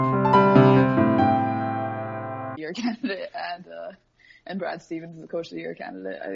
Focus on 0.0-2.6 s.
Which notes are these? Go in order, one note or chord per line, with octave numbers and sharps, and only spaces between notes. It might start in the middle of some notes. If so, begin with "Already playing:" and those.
Already playing: C3 C6
G3
A5
G3 B5
C3
C4
A2
A2 G5